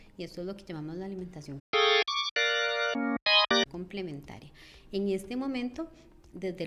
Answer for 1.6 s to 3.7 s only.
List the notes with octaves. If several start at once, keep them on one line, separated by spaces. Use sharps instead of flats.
G#4 A4 F5 G5 C#6 D#6
C#6 D6
A#4 D5 F5 F#6
A#3 C#4
D#5 G#5 B5 C6 D#6
A#3 G4 D5 D6 F#6 A#6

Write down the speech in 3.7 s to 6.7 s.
complementaria. En este momento desde